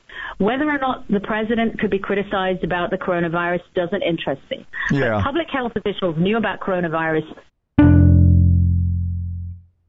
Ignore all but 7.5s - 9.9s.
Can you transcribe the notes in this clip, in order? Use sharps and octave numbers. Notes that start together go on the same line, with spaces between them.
F1 D4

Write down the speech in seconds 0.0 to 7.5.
Whether or not the president could be criticized about the coronavirus doesn't interest me. Yeah. But public health officials knew about coronavirus